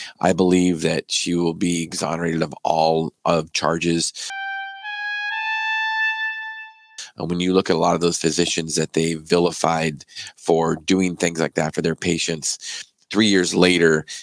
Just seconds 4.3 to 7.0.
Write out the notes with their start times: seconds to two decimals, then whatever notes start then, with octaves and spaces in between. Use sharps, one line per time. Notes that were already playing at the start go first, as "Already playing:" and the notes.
Already playing: G5
4.84 G#5
5.32 A5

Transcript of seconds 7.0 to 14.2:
When you look at a lot of those physicians that they vilified for doing things like that for their patients three years later